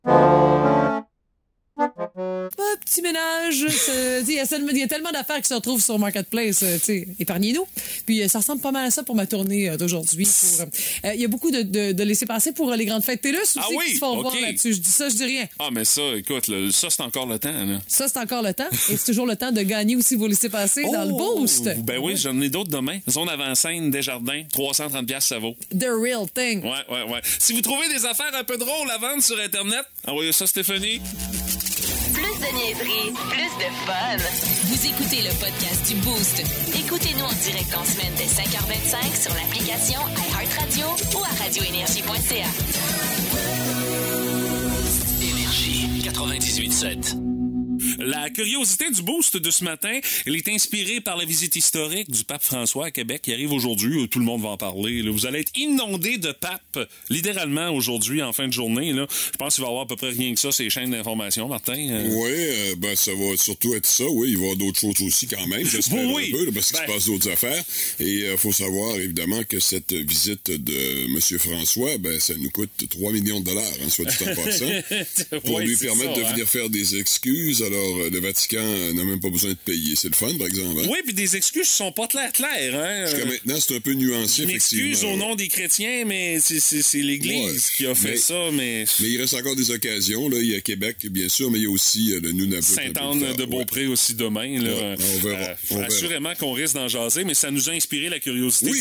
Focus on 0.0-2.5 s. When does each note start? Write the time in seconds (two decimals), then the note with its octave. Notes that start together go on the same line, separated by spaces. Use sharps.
0.06 D2 D3 F3 G#3 B3
0.63 A3 C#4
1.78 B3 D4
1.98 F3 G#3
2.17 F#3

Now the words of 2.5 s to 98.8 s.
Petit ménage, il y, a y tellement d'affaires qui se retrouvent sur Marketplace, euh, épargnez-nous. Puis euh, ça ressemble pas mal à ça pour ma tournée euh, d'aujourd'hui. euh, Il y a beaucoup de, de, de laisser passer pour euh, les grandes fêtes TELUS aussi Ah oui, qui se font voir là-dessus. Je dis ça, je dis rien. Ah, mais ça, écoute, ça, c'est encore le temps, là. Ça, c'est encore le temps. Et c'est toujours le temps de gagner aussi vos laissés passer dans le Oh! boost. Ben oui, j'en ai d'autres demain. Zone avant-scène, Desjardins, 330 pièces ça vaut. The real thing. Ouais, ouais, ouais. Si vous trouvez des affaires un peu drôles à vendre sur Internet, envoyez ça, Stéphanie. Plus de niaiserie, plus de fun. Vous écoutez le podcast du Boost. Écoutez-nous en direct en semaine dès 5h25 sur l'application iHeartRadio ou à radioénergie.ca. Énergie 98.7. La curiosité du boost de ce matin, elle est inspirée par la visite historique du pape François à Québec qui arrive aujourd'hui. Tout le monde va en parler. là. Vous allez être inondé de papes, littéralement aujourd'hui en fin de journée. Là. Je pense qu'il va y avoir à peu près rien que ça, ces chaînes d'information, Martin. Euh, Oui, euh, ben ça va surtout être ça. Oui, il va y avoir d'autres choses aussi quand même. J'espère Oui, un peu, là, parce qu'il Ben. se passe d'autres affaires. Et il faut savoir évidemment que cette visite de M. François, ben ça nous coûte 3 millions de dollars, hein, soit dit en passant. Pour lui permettre ça, de hein. venir faire des excuses. Alors, euh, le Vatican euh, n'a même pas besoin de payer. C'est le fun, par exemple. hein? Oui, puis des excuses sont pas claires, claires. Hein? Jusqu'à maintenant, c'est un peu nuancé, Je m'excuse effectivement. au nom des chrétiens, mais c'est- l'Église Ouais, qui a fait mais- ça, mais... Mais il reste encore des occasions. Là. Il y a Québec, bien sûr, mais il y a aussi euh, le Nunavut. Sainte-Anne de Beaupré aussi demain. Là. Ouais, on verra, Euh, on verra. assurément qu'on risque d'en jaser, mais ça nous a inspiré la curiosité Oui.